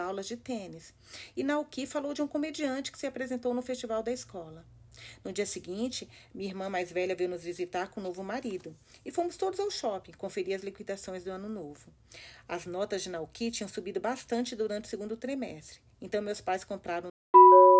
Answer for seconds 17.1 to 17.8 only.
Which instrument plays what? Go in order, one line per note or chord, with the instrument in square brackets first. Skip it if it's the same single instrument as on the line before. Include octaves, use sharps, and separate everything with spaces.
[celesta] F#4 B5
C#5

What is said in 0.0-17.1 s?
aulas de tênis. E Naoki falou de um comediante que se apresentou no festival da escola. No dia seguinte, minha irmã mais velha veio nos visitar com o novo marido e fomos todos ao shopping conferir as liquidações do ano novo. As notas de Naoki tinham subido bastante durante o segundo trimestre, então meus pais compraram